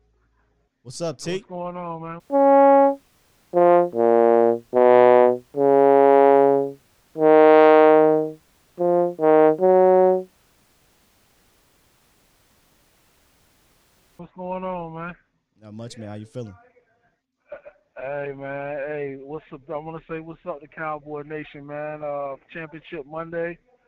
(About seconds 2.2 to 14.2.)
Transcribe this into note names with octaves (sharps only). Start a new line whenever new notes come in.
C#4
F3
A#2
B2
C#3
D#3
F3
D#3
F#3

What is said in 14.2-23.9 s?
What's going on, man? Not much, man. How you feeling? Hey, man. Hey, what's up? I want to say what's up to Cowboy Nation, man. Uh, Championship Monday.